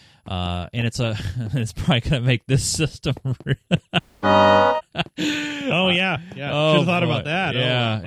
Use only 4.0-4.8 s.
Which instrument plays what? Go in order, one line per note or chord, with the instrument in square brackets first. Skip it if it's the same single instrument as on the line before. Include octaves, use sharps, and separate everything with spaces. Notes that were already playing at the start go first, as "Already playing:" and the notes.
[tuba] G2 [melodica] B3 C#4 B4 [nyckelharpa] D#5 A#5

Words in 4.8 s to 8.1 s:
Oh yeah, yeah. Oh, Should have thought boy. about that. Yeah, Oh.